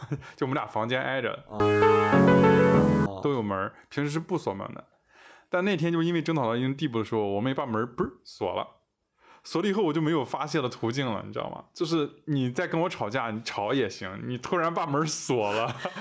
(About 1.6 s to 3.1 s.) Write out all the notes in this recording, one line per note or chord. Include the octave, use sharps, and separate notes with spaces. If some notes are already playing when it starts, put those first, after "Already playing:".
Already playing: G#2 G#3 G#4
A4
F#2 C#3 F#3 A3 C#5
B4
A4
B4
E2 D3 G#3